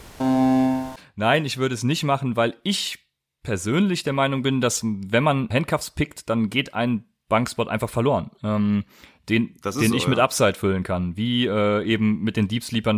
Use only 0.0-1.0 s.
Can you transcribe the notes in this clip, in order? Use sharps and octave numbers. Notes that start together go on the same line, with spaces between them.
C3